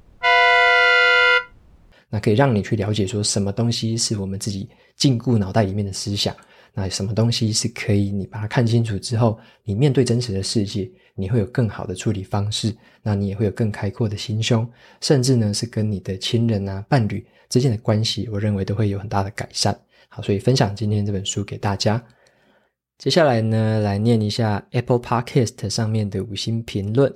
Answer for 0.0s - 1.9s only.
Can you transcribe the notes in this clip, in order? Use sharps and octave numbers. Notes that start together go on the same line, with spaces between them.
B4 F5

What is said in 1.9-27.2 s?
那可以让你去了解说什么东西是我们自己禁锢脑袋里面的思想。那什么东西是可以你把它看清楚之后，你面对真实的世界，你会有更好的处理方式，那你也会有更开阔的心胸，甚至呢是跟你的亲人啊、伴侣之间的关系，我认为都会有很大的改善。好，所以分享今天这本书给大家。接下来呢，来念一下 Apple Podcast 上面的五星评论。